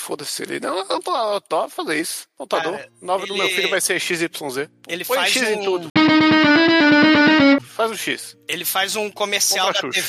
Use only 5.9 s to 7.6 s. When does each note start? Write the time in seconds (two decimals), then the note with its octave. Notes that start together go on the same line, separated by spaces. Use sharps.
5.97 D#4
6.09 D#4
6.21 D#4
6.32 D#4
6.44 D4
6.56 E4
6.69 E4
6.80 D4
6.92 D4
7.03 D#4
7.15 D4
7.28 D#4
7.40 C#4